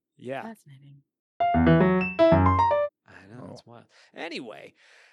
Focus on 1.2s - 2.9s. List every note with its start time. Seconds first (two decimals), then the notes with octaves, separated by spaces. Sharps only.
1.40 F5
1.54 E2
1.67 E3
1.80 F#3
2.01 E7
2.19 E4
2.32 F#2
2.46 C6
2.59 A#5
2.71 D5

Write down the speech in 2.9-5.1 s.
I know Oh. it's wild. Anyway,